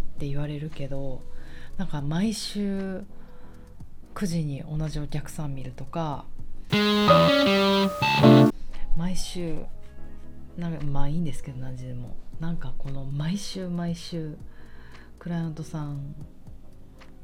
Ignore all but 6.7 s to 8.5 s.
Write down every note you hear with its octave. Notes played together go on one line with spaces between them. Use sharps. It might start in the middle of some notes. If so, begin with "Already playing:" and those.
G#3
E2 D5 D#6
C#4
G3
C#2 A5
C3 A3 D4 F4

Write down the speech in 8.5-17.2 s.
毎週なまあいいんですけど何時でもなんかこの毎週毎週クライアントさん